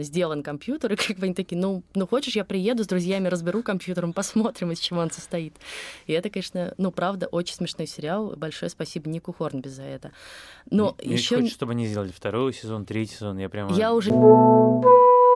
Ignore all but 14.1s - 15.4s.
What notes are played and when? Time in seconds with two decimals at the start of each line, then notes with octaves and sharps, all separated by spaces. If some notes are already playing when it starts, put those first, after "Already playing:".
Already playing: B2 A3
14.23 A4
14.85 B4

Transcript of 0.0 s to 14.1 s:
сделан компьютер, и как бы они такие, ну, ну хочешь, я приеду с друзьями, разберу компьютером, посмотрим, из чего он состоит. И это, конечно, ну, правда, очень смешной сериал. Большое спасибо Нику Хорнби за это. Но Мне еще... хочется, чтобы они сделали второй сезон, третий сезон. Я прямо Я уже